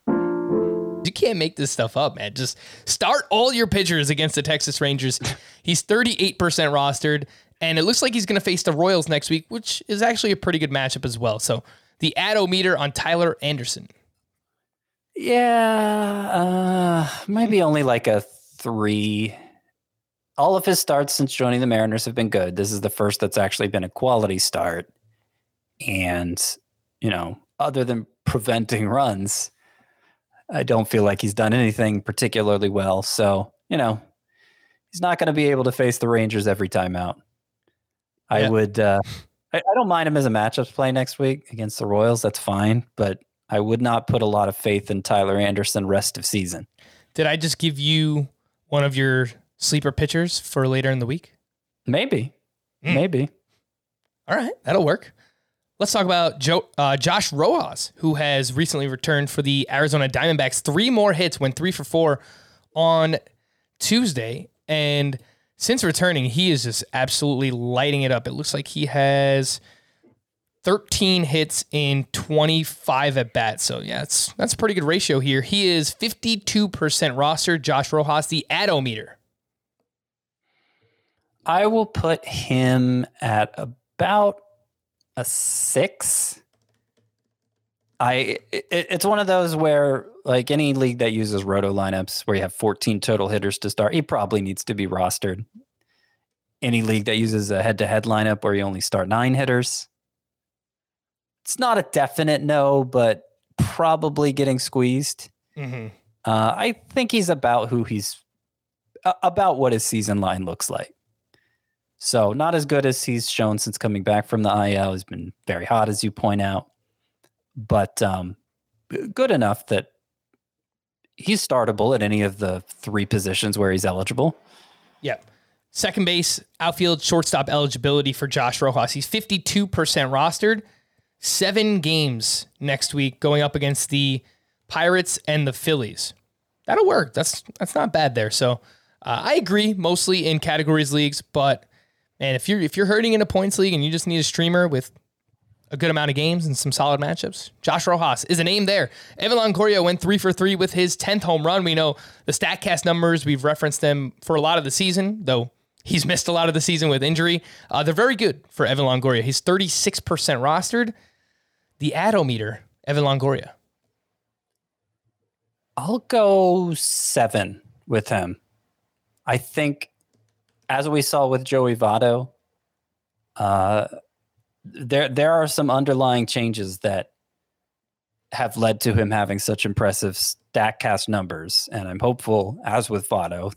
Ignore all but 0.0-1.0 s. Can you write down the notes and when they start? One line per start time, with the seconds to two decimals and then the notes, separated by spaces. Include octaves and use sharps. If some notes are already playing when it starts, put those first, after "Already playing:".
0.07 F3 A#3 D4 F4 C5
0.49 F3 A3 E4 A4 C5